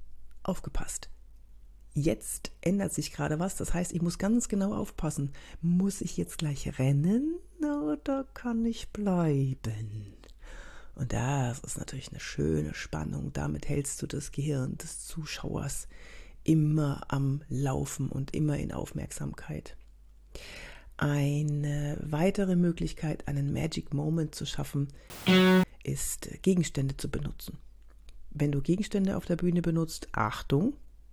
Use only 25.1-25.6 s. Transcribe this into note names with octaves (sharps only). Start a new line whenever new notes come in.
F#3